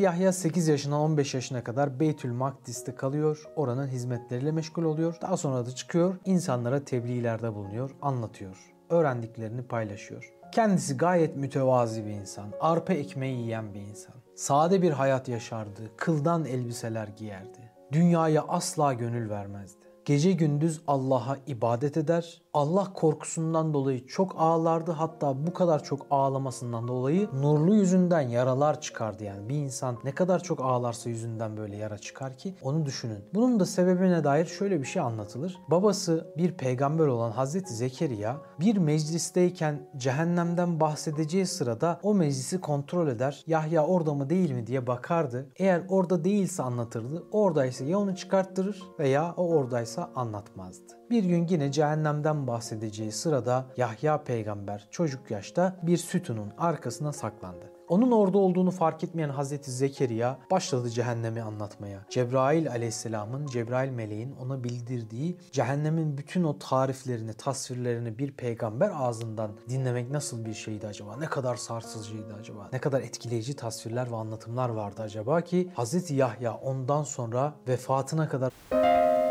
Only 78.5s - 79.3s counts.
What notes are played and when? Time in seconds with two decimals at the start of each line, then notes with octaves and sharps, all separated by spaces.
78.71 C4 D#5
78.83 F5
78.95 D#5